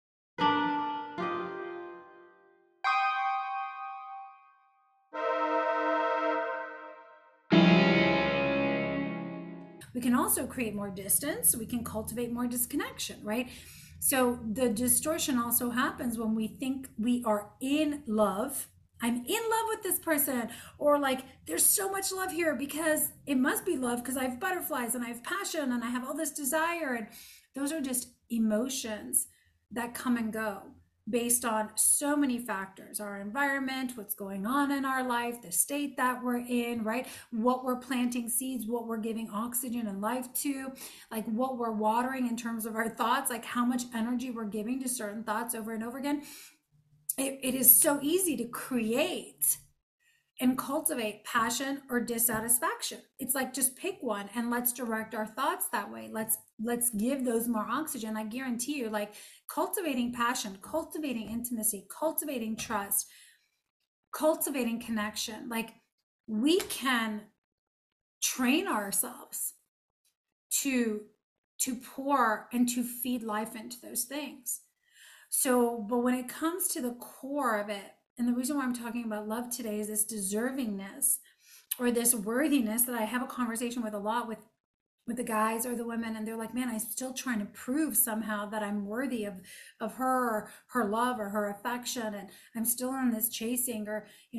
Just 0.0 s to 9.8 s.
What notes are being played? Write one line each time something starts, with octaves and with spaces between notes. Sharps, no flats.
D4 A#4 B4
F4 G4 D#5
G5 C6 C#6 D#6
D#4 A#4 C5 E5
F3 G3 G#3 C#4 E4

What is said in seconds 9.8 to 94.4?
We can also create more distance. We can cultivate more disconnection right? So the distortion also happens when we think we are in love. I'm in love with this person, or like there's so much love here because it must be love because I have butterflies and I have passion and I have all this desire. And those are just emotions that come and go based on so many factors our environment, what's going on in our life, the state that we're in, right? What we're planting seeds, what we're giving oxygen and life to, like what we're watering in terms of our thoughts, like how much energy we're giving to certain thoughts over and over again it, it is so easy to create and cultivate passion or dissatisfaction. It's like just pick one and let's direct our thoughts that way. Let's let's give those more oxygen. I guarantee you like cultivating passion cultivating intimacy cultivating trust cultivating connection like we can train ourselves to to pour and to feed life into those things. So, but when it comes to the core of it, and the reason why I'm talking about love today is this deservingness or this worthiness that I have a conversation with a lot with with the guys or the women and they're like man i'm still trying to prove somehow that i'm worthy of of her her love or her affection and i'm still on this chasing or you